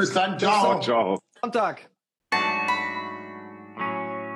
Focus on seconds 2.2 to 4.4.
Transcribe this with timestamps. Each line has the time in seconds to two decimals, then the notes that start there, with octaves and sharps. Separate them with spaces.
2.32 G#2 F#3 A3 D4 F#4 A5
2.68 B5
3.77 A2 F#3 C#4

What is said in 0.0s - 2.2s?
Bis dann. Ciao. Ciao. Sonntag.